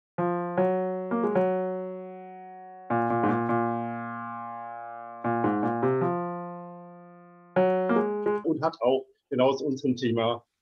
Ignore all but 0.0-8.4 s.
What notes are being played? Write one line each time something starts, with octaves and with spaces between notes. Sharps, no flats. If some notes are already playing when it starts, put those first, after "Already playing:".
F3
F#3
A#3
G#3
F#3
A#2
A#2
G#2
A#2
A#2
A#2
G#2
A#2
C3
F3
F#3
A#3
G#3
G#3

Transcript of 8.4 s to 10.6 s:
und hat auch genau zu unserem Thema